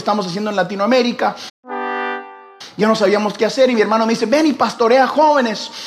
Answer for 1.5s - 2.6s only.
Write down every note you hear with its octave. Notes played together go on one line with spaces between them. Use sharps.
B3 D4 G4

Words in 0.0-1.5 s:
estamos haciendo en Latinoamérica,